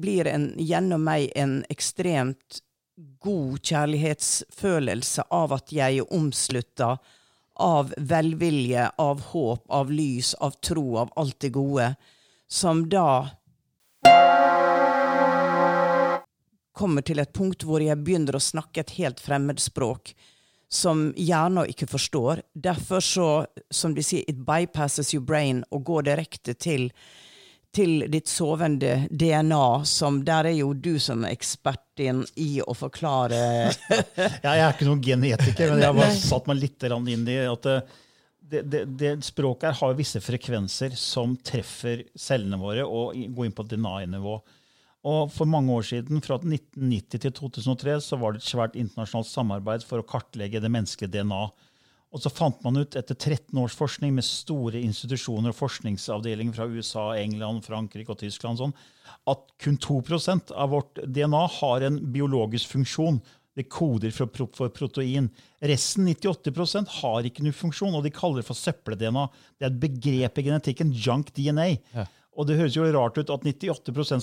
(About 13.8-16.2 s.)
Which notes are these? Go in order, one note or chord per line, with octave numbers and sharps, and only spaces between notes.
F3 C4 C#4 F5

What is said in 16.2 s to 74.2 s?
kommer til et punkt hvor jeg begynner å snakke et helt fremmed språk som hjernen ikke forstår. Derfor så, som de sier, it bypasses your brain og går direkte til, til ditt sovende DNA, som der er jo du som ekspert inn i å forklare Ja, jeg er ikke noen genetiker, men jeg har bare satt meg litt inn i at det, det, det, det språket her har visse frekvenser som treffer cellene våre og går inn på DNA-nivå. Og For mange år siden, fra 1990 til 2003, så var det et svært internasjonalt samarbeid for å kartlegge det menneskelige DNA. Og så fant man ut, etter 13 års forskning med store institusjoner og forskningsavdelinger fra USA, England, Frankrike og Tyskland, sånn, at kun 2% av vårt DNA har en biologisk funksjon. Det koder for, for protein. Resten, 98% har ikke noen funksjon, og de kaller det for søppel-DNA. Det er et begrep i genetikken, junk DNA. Og det høres jo rart ut at 98